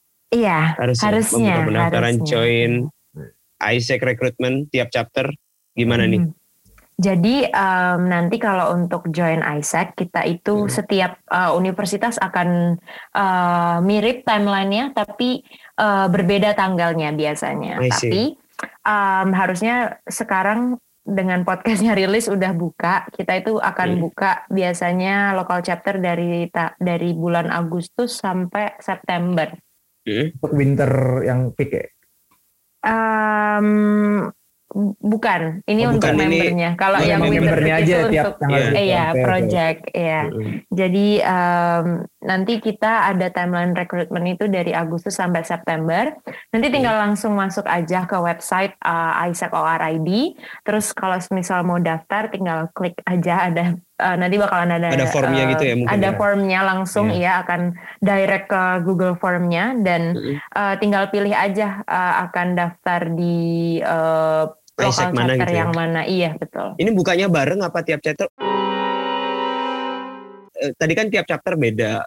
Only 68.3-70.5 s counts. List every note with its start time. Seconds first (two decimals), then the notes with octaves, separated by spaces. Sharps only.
68.41 G3 C4 C#4 G#4 B4 A#5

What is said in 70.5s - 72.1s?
eh, tadi kan tiap chapter beda.